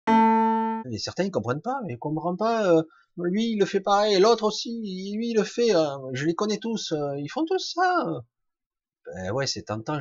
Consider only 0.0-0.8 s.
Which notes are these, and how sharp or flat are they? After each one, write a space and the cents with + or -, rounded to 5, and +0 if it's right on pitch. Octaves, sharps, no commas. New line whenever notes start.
A3 +25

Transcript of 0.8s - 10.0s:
Et certains, ils comprennent pas. Mais il comprend pas. Euh, lui, il le fait pareil. L'autre aussi, lui, il le fait. Euh, je les connais tous. Euh, ils font tous ça. Ben ouais, c'est tentant.